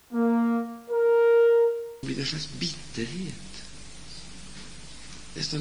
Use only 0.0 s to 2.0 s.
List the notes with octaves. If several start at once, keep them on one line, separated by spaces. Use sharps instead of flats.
A#3
A#4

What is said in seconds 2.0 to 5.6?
blir en slags bitterhet. Nästan,